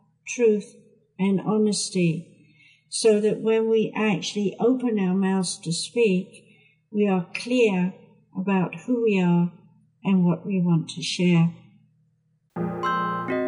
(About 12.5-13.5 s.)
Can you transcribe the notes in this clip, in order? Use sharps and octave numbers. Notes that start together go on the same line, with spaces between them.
F2 A#2 G#3
C6 E6 G6
C4 F#4 D#5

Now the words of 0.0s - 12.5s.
truth, and honesty so that when we actually open our mouths to speak, we are clear about who we are and what we want to share.